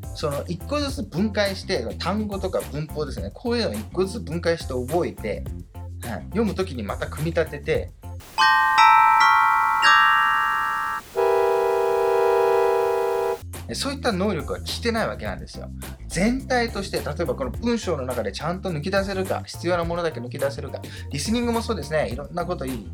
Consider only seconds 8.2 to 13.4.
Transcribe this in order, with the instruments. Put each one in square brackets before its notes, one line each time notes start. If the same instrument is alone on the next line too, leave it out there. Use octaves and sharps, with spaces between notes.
[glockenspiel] A5 C6 D6 G6 A#6
A5 A#5 E6 B6 D7
C#6 F6 B6
D6 E6 G6 G#6 A#6 F7
[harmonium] G4 A#4 B4 E5 G#5